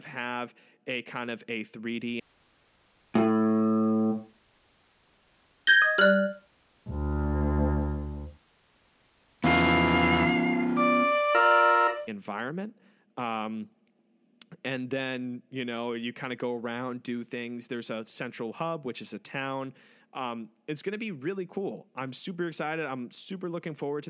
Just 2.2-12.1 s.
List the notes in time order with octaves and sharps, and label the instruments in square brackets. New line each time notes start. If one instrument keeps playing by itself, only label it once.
[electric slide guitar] A2
[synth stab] G6 [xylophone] G#6 A#6
[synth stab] D#5
[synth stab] G3 F#6 [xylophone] D5 F6
[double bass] D2
[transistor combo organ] E2 [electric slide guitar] B3 C#4 F4 [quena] F5
[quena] D5 [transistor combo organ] D6
[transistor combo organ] F4 A#4 E6